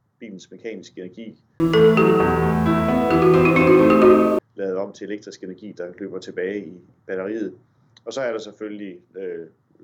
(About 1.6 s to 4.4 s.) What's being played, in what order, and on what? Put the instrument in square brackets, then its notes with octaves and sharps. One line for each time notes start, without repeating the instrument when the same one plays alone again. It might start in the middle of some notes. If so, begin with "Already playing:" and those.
Already playing: [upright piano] E3
[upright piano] A3 [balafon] A4
[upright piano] F#3 [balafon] G4
[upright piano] E2
A3
E4
B3
[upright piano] E3 [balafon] G4
[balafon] F#4
[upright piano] C4 [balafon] F#4
[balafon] E4
[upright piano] C4 [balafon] D#4
[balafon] F#4
[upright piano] A3
[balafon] G4
[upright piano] D#4 [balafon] F#4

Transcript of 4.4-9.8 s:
lavet om til elektrisk energi, der løber tilbage i batteriet. Og så er der selvfølgelig øh,